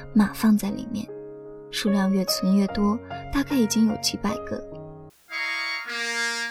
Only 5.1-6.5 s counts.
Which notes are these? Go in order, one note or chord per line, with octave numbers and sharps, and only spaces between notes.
E4 D#5 F5 A#5 C#6
A#3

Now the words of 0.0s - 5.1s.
码放在里面，数量越存越多，大概已经有几百个。